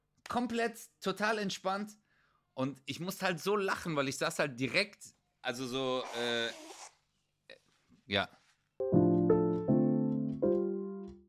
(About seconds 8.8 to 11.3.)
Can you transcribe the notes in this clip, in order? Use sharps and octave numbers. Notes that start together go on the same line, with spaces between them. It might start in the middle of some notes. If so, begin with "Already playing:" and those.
Already playing: G4 C5
A2 F3 D4
A4
D3 A3 C4 F4
G3 F4 C5